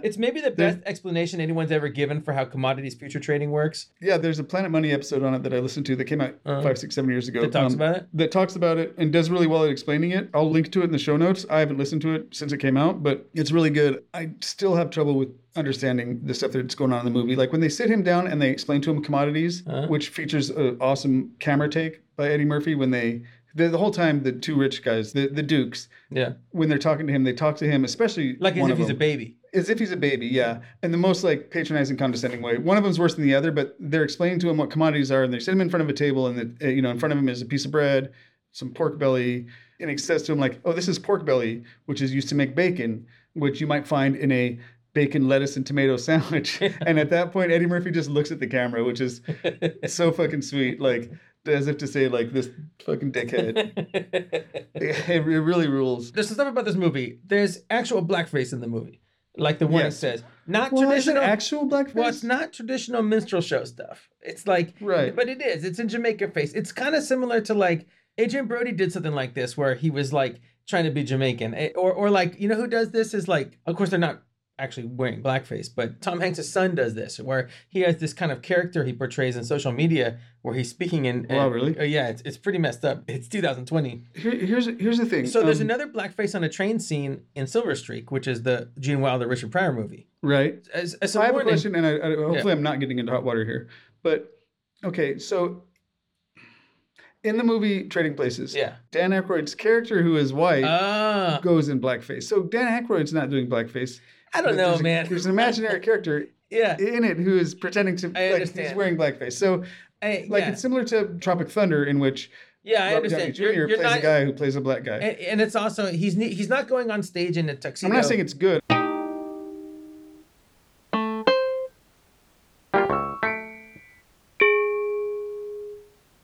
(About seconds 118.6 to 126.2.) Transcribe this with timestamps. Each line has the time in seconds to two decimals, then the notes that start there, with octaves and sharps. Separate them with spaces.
118.70 D#4 G4
120.93 A3
121.27 C5
122.74 G3 A#3 F4 G4
122.90 C#2 C#6 E6
123.23 A3 B6 C#7 D7
124.40 G#4 D7